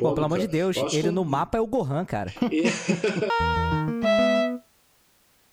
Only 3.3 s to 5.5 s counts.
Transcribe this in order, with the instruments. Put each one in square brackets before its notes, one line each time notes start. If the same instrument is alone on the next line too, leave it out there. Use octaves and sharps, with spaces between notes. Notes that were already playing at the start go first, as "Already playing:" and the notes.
Already playing: [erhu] A#4
[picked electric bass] E2
E2
D#3
A#3
[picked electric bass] G#3 [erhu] E5
[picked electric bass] B3